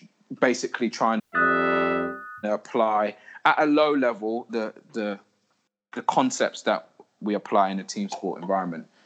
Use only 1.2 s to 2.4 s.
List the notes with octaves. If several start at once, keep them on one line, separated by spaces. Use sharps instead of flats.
F2 G3 E5 D#6 F#6 A6